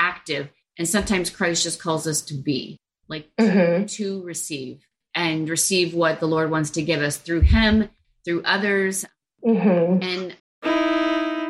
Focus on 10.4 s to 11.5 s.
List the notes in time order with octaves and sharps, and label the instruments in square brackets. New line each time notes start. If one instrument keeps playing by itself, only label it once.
[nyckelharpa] D#4 E4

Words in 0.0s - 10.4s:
active. And sometimes Christ just calls us to be like mm-hmm. to receive and receive what the Lord wants to give us through him, through others. Mm-hmm. And